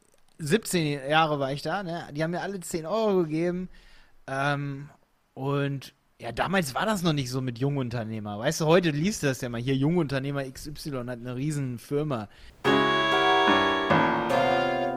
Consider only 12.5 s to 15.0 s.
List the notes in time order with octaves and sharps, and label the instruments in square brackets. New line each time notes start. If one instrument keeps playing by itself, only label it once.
[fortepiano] C#3 G#3 [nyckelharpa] E4 C#5 [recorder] F#4 [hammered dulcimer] G4
[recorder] G4 [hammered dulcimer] A#4 F#5 G5
[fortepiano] G2
[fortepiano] A1 D#2 [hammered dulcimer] A#2
[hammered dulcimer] C3 B3 [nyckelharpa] F4 F5 [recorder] C#5